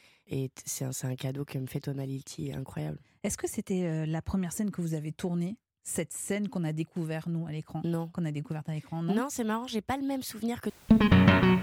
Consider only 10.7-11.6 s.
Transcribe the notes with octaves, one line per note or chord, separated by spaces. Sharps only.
A3
G#3
F#2 B2 F#3
F#2 F#3
F#3